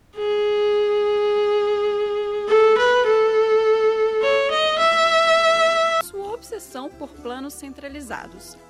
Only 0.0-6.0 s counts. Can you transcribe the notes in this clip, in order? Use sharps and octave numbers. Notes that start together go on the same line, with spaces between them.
G#4
A4
B4
A4
C#5
D#5
E5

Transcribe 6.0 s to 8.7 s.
sua obsessão por planos centralizados,